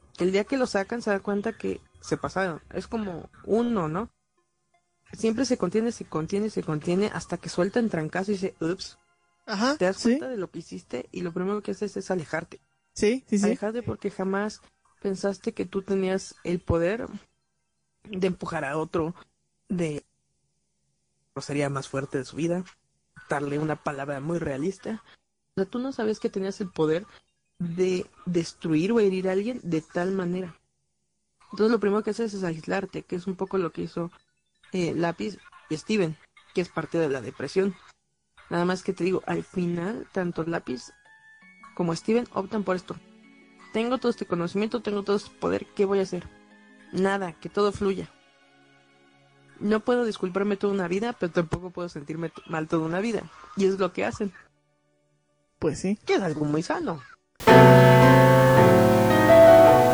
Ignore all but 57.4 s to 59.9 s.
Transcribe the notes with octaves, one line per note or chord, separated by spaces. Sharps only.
C3 F#3 A3 B3 A4
C4 C5
A2 F#3 A3
D#4 D#5
E4 E5
F#4
B2 A3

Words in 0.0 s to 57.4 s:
el día que lo sacan se dan cuenta que se pasaron. Es como uno, ¿no? Siempre se contiene, se contiene, se contiene hasta que suelta en trancazo y dice, ups, Ajá. Te das cuenta de lo que hiciste y lo primero que haces es alejarte. Sí, sí, sí. Alejarte porque jamás pensaste que tú tenías el poder de empujar a otro, de sería más fuerte de su vida, darle una palabra muy realista. O sea, tú no sabes que tenías el poder de destruir o herir a alguien de tal manera. Entonces lo primero que haces es aislarte, que es un poco lo que hizo eh, Lápiz y Steven, que es parte de la depresión. Nada más que te digo, al final, tanto Lápiz como Steven optan por esto. Tengo todo este conocimiento, tengo todo este poder, ¿qué voy a hacer? Nada, que todo fluya. No puedo disculparme toda una vida, pero tampoco puedo sentirme mal toda una vida. Y es lo que hacen. Pues sí. Que es algo muy sano.